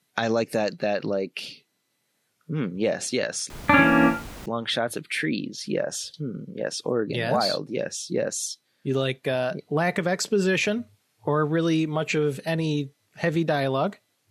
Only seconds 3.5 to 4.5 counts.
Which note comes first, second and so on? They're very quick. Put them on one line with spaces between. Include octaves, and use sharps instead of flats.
D4 C#4 E3 A#3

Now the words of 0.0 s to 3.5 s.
I like that that like hmm, yes, yes.